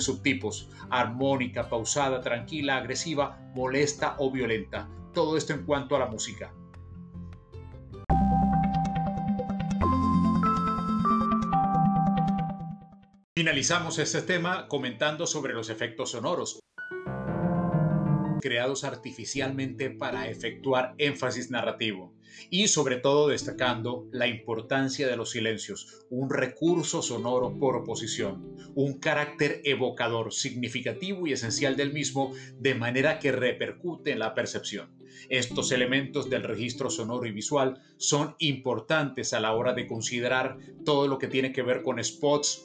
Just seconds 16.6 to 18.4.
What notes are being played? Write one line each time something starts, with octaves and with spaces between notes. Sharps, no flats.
F#6
F#4
C2
A1
F3
C4
D#3
G3
D3
A#5